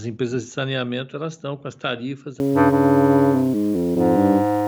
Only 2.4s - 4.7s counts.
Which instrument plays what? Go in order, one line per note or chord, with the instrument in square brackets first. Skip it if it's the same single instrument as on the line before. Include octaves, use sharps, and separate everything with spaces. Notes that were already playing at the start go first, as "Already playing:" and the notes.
Already playing: [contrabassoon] C#3
[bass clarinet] G2
G2
[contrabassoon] C3
G#2
F2
[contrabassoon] F2 [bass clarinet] G#2
[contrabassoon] G2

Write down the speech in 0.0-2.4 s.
empresas de saneamento elas estão com as tarifas